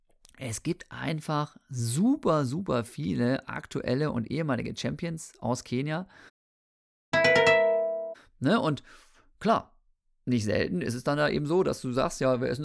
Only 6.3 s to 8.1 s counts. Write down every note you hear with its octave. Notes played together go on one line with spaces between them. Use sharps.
E4
B4
A#4
E5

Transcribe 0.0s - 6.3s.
es gibt einfach super, super viele aktuelle und ehemalige Champions aus Kenia.